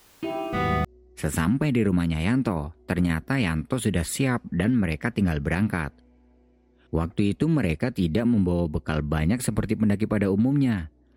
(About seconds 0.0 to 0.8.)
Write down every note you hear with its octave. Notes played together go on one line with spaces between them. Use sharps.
D#4 E4 G4
D#2 G#2 F#3 G3 B3